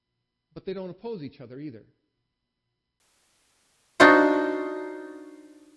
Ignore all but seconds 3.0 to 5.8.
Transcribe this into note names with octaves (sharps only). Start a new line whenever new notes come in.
D4 D#4 F4 F#4 C5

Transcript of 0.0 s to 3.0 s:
but they don't oppose each other either